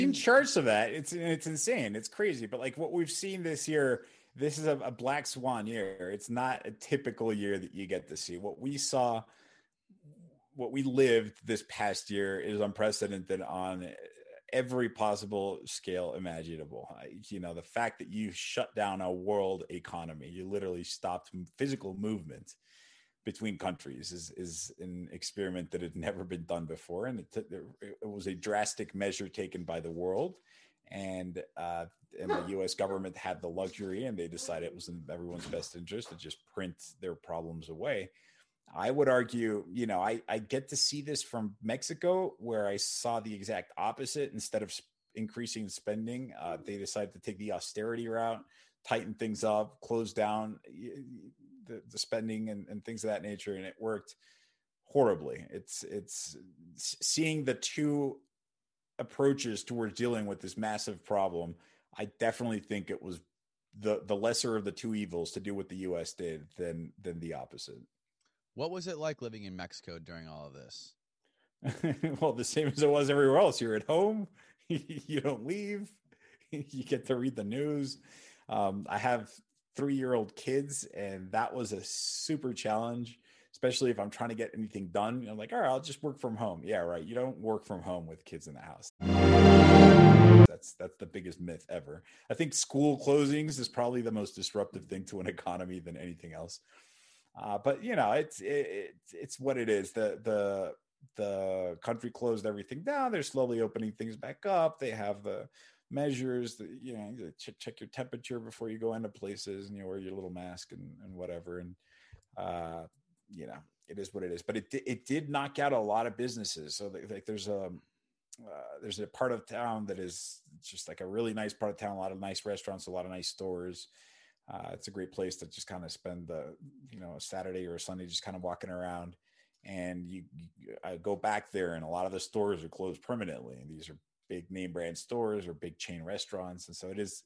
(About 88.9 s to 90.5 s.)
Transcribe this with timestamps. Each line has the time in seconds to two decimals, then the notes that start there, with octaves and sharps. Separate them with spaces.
88.99 F2 D#3 G3 F5
89.41 G5
89.82 A2 F3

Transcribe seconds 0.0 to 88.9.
seen charts of that. It's it's insane. It's crazy. But like what we've seen this year, this is a, a black swan year. It's not a typical year that you get to see. What we saw, what we lived this past year is unprecedented on every possible scale imaginable. You know, the fact that you shut down a world economy, you literally stopped physical movement between countries is is an experiment that had never been done before, and it, t- it was a drastic measure taken by the world, and uh, and the U.S. government had the luxury, and they decided it was in everyone's best interest to just print their problems away. I would argue, you know, I, I get to see this from Mexico, where I saw the exact opposite. Instead of increasing spending, uh, they decided to take the austerity route, tighten things up, close down the, the spending and, and things of that nature, and it worked horribly. It's it's seeing the two approaches towards dealing with this massive problem. I definitely think it was the the lesser of the two evils to do what the U.S. did than than the opposite. What was it like living in Mexico during all of this? well, the same as it was everywhere else. You're at home, you don't leave, you get to read the news. Um, I have three year old kids, and that was a super challenge, especially if I'm trying to get anything done. I'm like, all right, I'll just work from home. Yeah, right. You don't work from home with kids in the house.